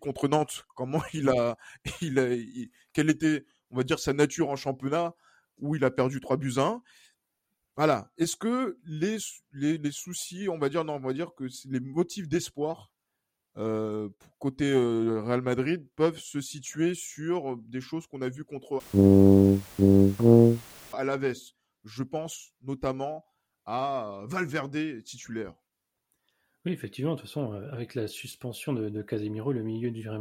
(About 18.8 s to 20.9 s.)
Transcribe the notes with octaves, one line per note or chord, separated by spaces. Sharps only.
G2
G2
A#2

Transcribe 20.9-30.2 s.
Alaves. Je pense notamment à Valverde titulaire oui, effectivement, de toute façon, euh, avec la suspension de, Casemiro, le milieu du Real